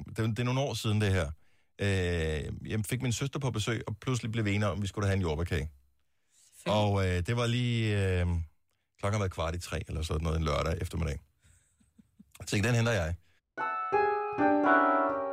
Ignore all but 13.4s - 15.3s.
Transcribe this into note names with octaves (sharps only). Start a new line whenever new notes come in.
F#5 A5 E6
G4 G#4 G#5
D4 G4 G5
C#4 E4 F#4 A#4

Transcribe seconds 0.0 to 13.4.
Det, det er nogle år siden, det her. Øh, jeg fik min søster på besøg, og pludselig blev vi enige om, at vi skulle have en jordbærkage. Og øh, det var lige... Øh, klokken været kvart i tre, eller sådan noget, en lørdag eftermiddag. Jeg tænkte, den henter jeg.